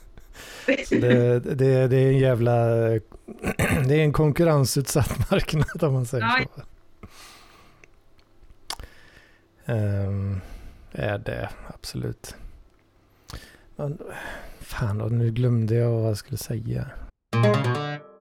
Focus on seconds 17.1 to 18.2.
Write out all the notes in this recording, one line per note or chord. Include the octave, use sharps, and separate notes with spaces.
A#2
G#3
C#3
B2
D3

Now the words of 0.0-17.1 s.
Så det, det, det är en jävla... Det är en konkurrensutsatt marknad om man säger Ja. så. Ehm, är det, absolut. Men, fan, och nu glömde jag vad jag skulle säga.